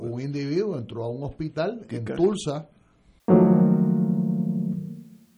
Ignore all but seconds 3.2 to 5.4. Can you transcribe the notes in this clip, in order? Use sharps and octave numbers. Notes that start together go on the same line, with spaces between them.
D#3 F3 F#3 A3 A#3